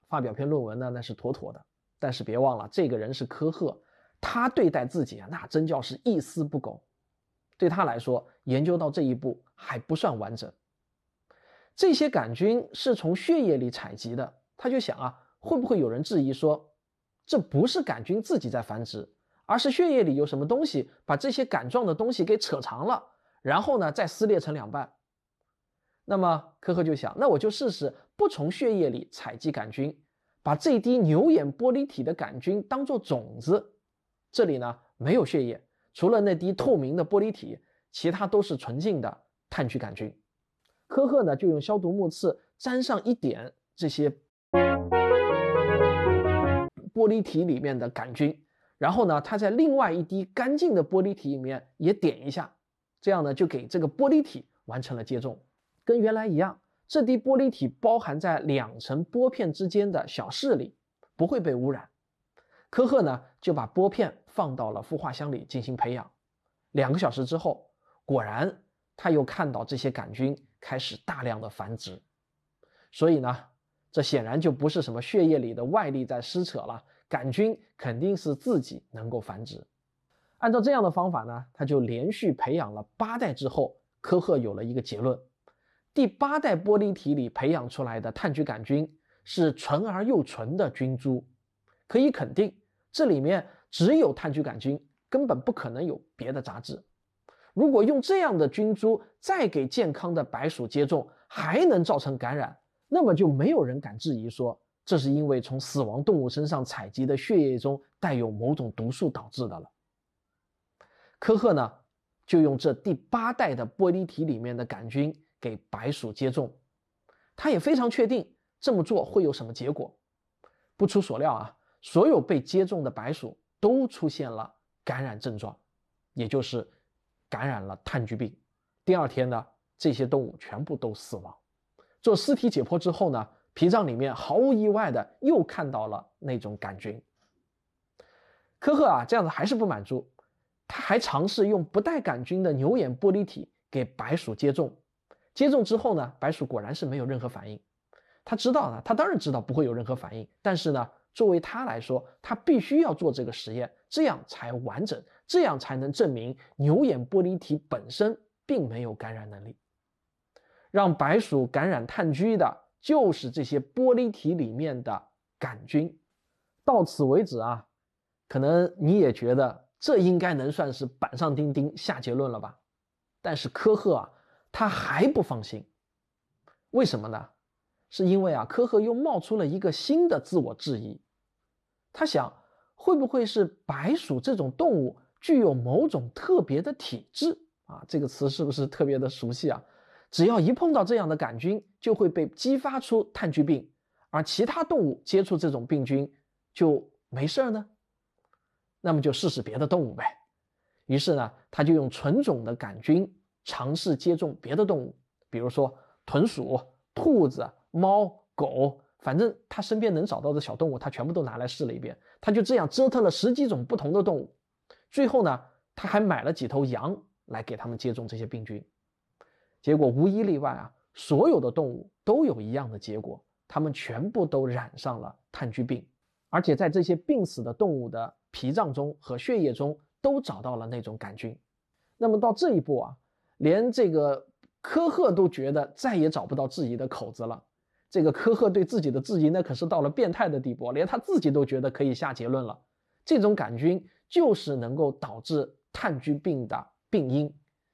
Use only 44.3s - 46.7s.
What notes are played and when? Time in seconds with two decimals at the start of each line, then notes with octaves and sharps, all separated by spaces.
44.53 F2 C#4 F4
44.91 F2 F#4 A#4
45.10 G#4 B4
45.29 D#3 A#4 C#5
45.54 G#4 B4
45.67 F2 C#5
45.80 G#4 B4
46.05 F#2 F#4 A#4
46.24 D#4 F#4
46.43 C#3 C#4 F4